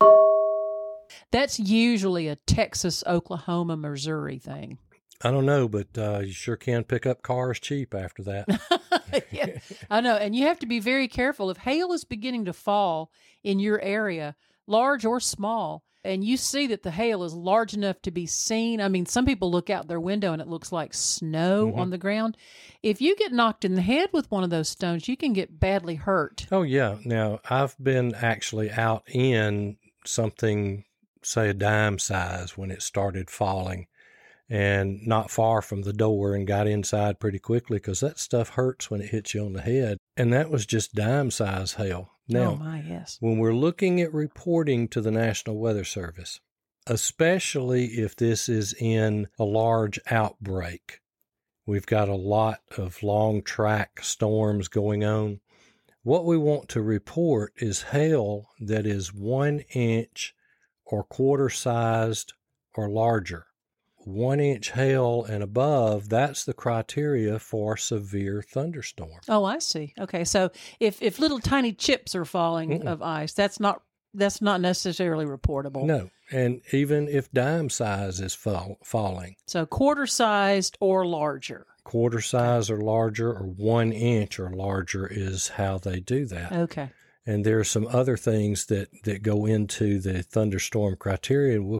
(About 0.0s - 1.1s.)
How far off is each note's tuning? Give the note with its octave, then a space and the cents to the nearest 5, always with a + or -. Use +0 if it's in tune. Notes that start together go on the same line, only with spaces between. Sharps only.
G#4 -45 D#5 +40 C#6 +0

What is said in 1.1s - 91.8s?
That's usually a Texas, Oklahoma, Missouri thing. I don't know, but uh, you sure can pick up cars cheap after that. yeah, I know. And you have to be very careful. If hail is beginning to fall in your area, large or small, and you see that the hail is large enough to be seen, I mean, some people look out their window and it looks like snow mm-hmm. on the ground. If you get knocked in the head with one of those stones, you can get badly hurt. oh, yeah. Now, I've been actually out in something, say, a dime size when it started falling and not far from the door and got inside pretty quickly because that stuff hurts when it hits you on the head. And that was just dime size hail. Now, oh, my, yes. when we're looking at reporting to the National Weather Service, especially if this is in a large outbreak, we've got a lot of long track storms going on. What we want to report is hail that is one inch or quarter sized or larger. One inch hail and above, that's the criteria for severe thunderstorm. Oh, I see. Okay, so if if little tiny chips are falling of ice, that's not that's not necessarily reportable. No. And even if dime size is fall, falling, So quarter sized or larger. quarter size or larger or one inch or larger is how they do that. Okay. And there are some other things that, that go into the thunderstorm criteria, and we'll